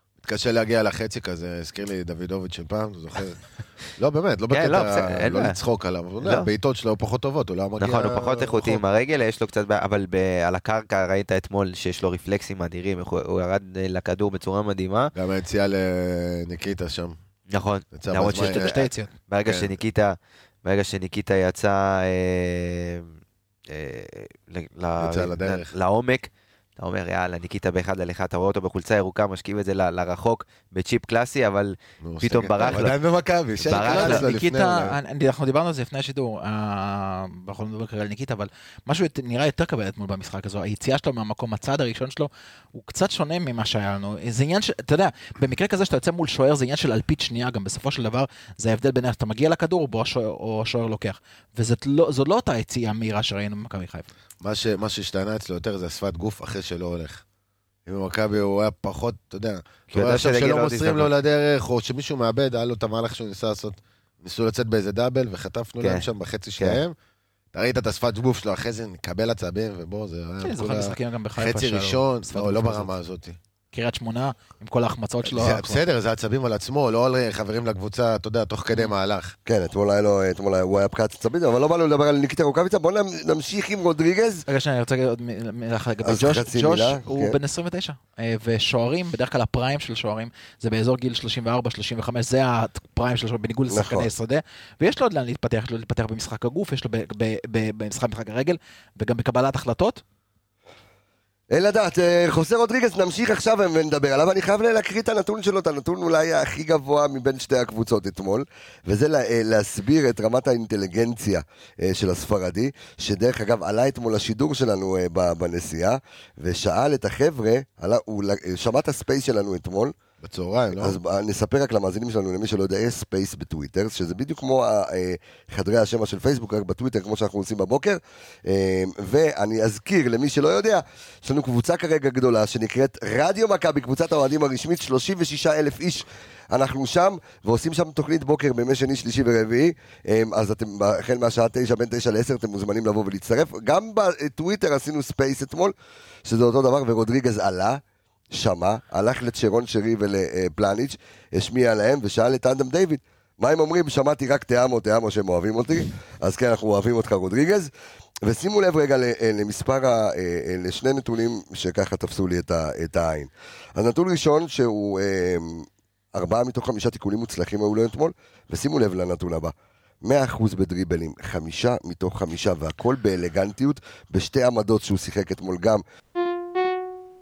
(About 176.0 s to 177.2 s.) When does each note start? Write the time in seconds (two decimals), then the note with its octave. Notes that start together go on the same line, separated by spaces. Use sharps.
176.16 F4
176.56 F#4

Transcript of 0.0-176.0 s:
מתקשה להגיע לחצי כזה, הזכיר לי דוידוביץ' של פעם, אתה זוכר? לא, באמת, לא כן, לא, בקטע, לא בעיה. לצחוק עליו, לא. הבעיטות שלו פחות טובות, הוא לא מגיע... נכון, הוא פחות איכותי. עם הרגל, יש לו קצת בעיה, אבל על הקרקע ראית אתמול שיש לו רפלקסים אדירים, הוא- ירד אה, לכדור בצורה מדהימה. גם היציאה לניקיטה שם. נכון, למרות שיש אה, שתי יציאות. ברגע כן. שניקיטה, ברגע שניקיטה יצא אה, אה. לעומק, אתה אומר יאללה ניקיטה באחד על אחד, אתה רואה אותו בחולצה ירוקה, משכיב את זה ל- לרחוק בצ'יפ קלאסי, אבל נו, פתאום. ברח לו. עדיין במכבי, שי ברח קלאס לו. לפני ניקיטה, אולי. אני- אנחנו דיברנו על זה לפני השידור, אה, אנחנו לא נדבר כרגע על ניקיטה, אבל משהו ית- נראה יותר כבד אתמול במשחק הזה, היציאה שלו מהמקום, הצעד הראשון שלו, הוא קצת שונה ממה שהיה לנו, זה עניין של, אתה יודע, במקרה כזה שאתה יוצא מול שוער זה עניין של אלפית שנייה, גם בסופו של דבר זה ההבדל בין אתה מגיע לכדור או השוער לוקח, וזאת לא, לא אותה יציאה מהירה שראינו במכבי חיפה. מה ש- מה שהשתנה אצלו יותר זה השפת גוף אחרי שלא הולך. אם במכבי הוא היה פחות, אתה יודע, כי אתה הוא רואה יודע עכשיו שלא מוסרים לו. לדרך, או שמישהו מאבד, היה לו את המהלך שהוא ניסה לעשות. ניסו לצאת באיזה דאבל וחטפנו כן. להם שם בחצי שלהם. אתה ראית את השפת גוף שלו, אחרי זה נקבל עצבים, ובוא, זה היה אני זוכר משחקים גם בחיפה חצי שלו, ראשון, בשפת לא לא ברמה הזאת. קריית שמונה, עם כל ההחמצות שלו. זה. בסדר, זה עצבים על עצמו, לא על חברים לקבוצה, אתה יודע, תוך כדי מהלך. כן, אתמול היה לו, אתמול הוא היה פקעת עצבית, אבל לא בא לו לדבר על ניקיטה רוקאביצה, בוא נמ- נמשיך עם רודריגז. רגע שנייה, אני רוצה להגיד עוד מילה אחת לגבי אז ג'וש. ג'וש הוא כן. בן 29, אה, ושוערים, בדרך כלל הפריים של שוערים, זה באזור גיל 34-35, זה הפריים של שוערים, בניגוד נכון. לשחקני שדה, ויש לו עוד לאן להתפתח, יש לו להתפתח במשחק הגוף, יש לו במשחק משחק הרגל, וגם בקבלת החלטות. אין לדעת, אה, חוסה רודריגז, נמשיך עכשיו ונדבר עליו, אני חייב להקריא את הנתון שלו, את הנתון אולי הכי גבוה מבין שתי הקבוצות אתמול, וזה לה- אה, להסביר את רמת האינטליגנציה אה, של הספרדי, שדרך אגב עלה אתמול לשידור שלנו בנסיעה, ושאל את החבר'ה, הוא שמע את ה space שלנו אתמול, בצהריים, לא? אז נספר רק למאזינים שלנו, למי שלא יודע, יש space בטוויטר, שזה בדיוק כמו ה- אה, חדרי השמע של פייסבוק, רק בטוויטר, כמו שאנחנו עושים בבוקר. אה, ואני אזכיר למי שלא יודע, יש לנו קבוצה כרגע גדולה שנקראת רדיו מכבי, קבוצת האוהדים הרשמית, 36 אלף איש. אנחנו שם, ועושים שם תוכנית בוקר בימי שני, שלישי ורביעי, אה, אז אתם, החל מהשעה תשע, בין תשע לעשר, אתם מוזמנים לבוא ולהצטרף. גם בטוויטר עשינו space אתמול, שזה אותו דבר, ורודריגז עלה. שמע, הלך לצ'רון שרי ולפלניץ', השמיע להם ושאל את אדם דיוויד, מה הם אומרים? שמעתי רק תיאמו, תיאמו שהם אוהבים אותי, אז כן, אנחנו אוהבים אותך רודריגז. ושימו לב רגע אה, למספר, ה- אה, אה, לשני נתונים שככה תפסו לי את, העין. אז נתון ראשון שהוא ארבעה מתוך חמישה תיקולים מוצלחים היו לו אתמול, ושימו לב לנתון הבא. 100% בדריבלים, חמישה מתוך חמישה, והכל באלגנטיות, בשתי עמדות שהוא שיחק אתמול, גם